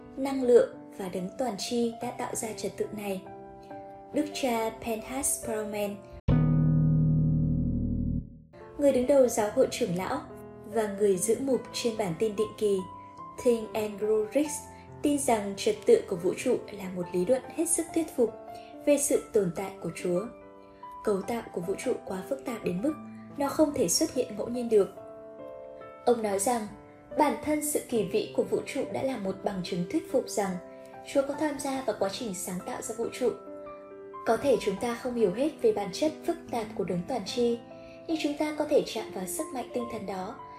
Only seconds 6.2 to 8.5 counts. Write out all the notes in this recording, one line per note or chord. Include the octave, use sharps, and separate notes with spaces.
D#1 D#3 B3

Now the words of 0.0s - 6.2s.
năng lượng và đấng toàn tri đã tạo ra trật tự này. Đức cha Penhas Brauman,